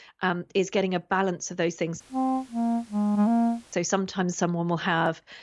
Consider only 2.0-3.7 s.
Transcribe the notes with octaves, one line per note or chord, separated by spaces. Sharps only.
C4
A#3
G#3
G#3
A#3